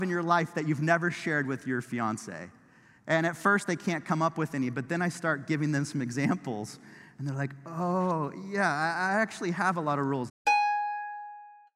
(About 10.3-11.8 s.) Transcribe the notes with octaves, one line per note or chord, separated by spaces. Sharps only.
G#5